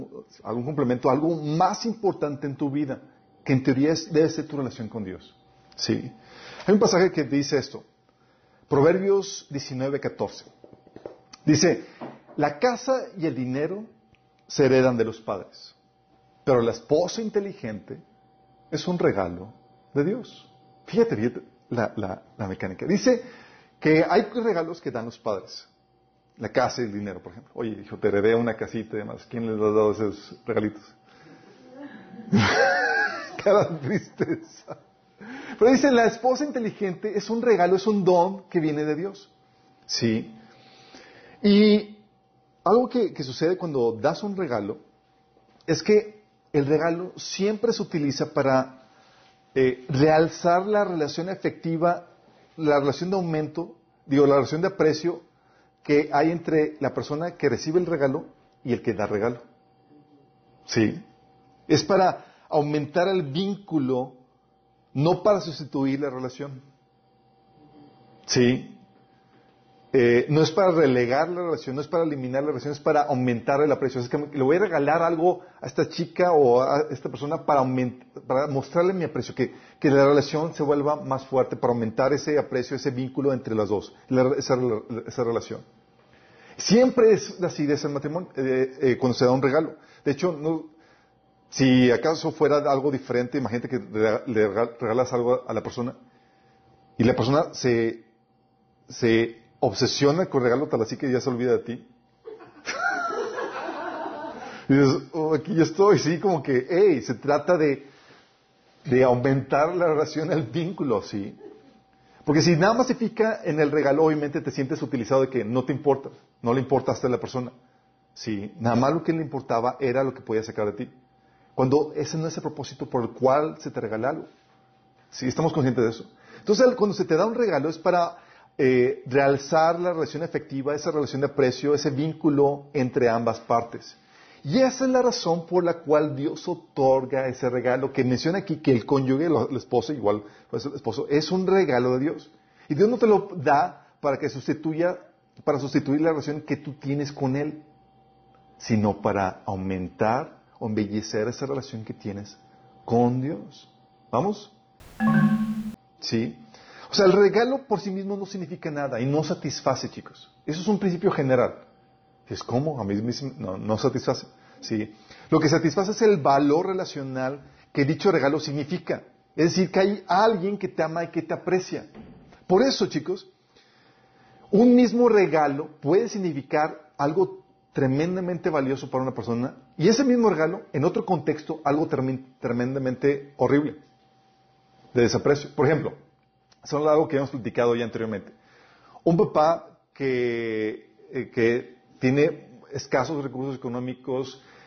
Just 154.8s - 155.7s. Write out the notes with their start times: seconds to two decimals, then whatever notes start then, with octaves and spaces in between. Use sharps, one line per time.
155.00 A3
155.07 D#3
155.14 G#3